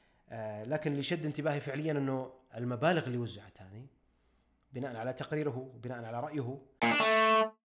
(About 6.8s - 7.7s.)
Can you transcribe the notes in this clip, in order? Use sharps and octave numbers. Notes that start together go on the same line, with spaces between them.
A#2
D4
A3